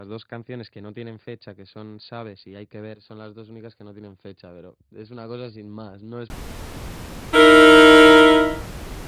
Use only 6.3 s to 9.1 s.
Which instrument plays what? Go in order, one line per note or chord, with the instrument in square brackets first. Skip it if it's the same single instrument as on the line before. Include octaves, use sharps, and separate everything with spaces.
[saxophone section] D#4 E4 A#4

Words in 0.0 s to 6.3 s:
Las dos canciones que no tienen fecha, que son Sabes y Hay que ver, son las dos únicas que no tienen fecha, pero es una cosa sin más, no es